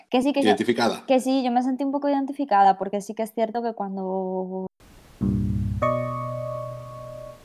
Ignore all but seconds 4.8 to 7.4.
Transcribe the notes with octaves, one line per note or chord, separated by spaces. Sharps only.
C2 G2 A#2
B2 D5 D#5 C#6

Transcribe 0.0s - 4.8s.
que sí que yo, Identificada. Que sí, yo me sentí un poco identificada porque sí que es cierto que cuando